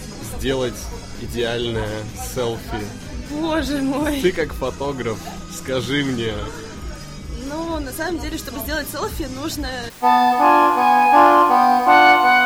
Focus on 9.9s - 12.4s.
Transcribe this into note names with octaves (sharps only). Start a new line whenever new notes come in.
B3 A5
D4 F4 G#5
B3 G#5
D4 F4
B3 G5
D4 F4 F#5
B3 F#5